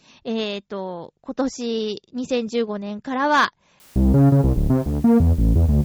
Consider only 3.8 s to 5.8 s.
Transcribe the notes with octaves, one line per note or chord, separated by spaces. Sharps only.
C2
C#3
C#3
C2
D1
C3
D2
A#3
E2
A1
E2
D2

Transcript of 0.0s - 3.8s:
えーと、今年2015年からは、